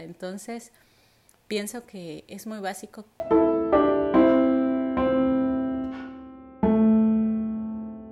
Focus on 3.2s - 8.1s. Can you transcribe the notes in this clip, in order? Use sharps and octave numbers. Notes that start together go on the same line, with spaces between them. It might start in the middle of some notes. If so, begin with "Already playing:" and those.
Already playing: E5
E4 A4
D4 G4
C4 E4
C4
A3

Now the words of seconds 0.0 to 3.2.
Entonces, pienso que es muy básico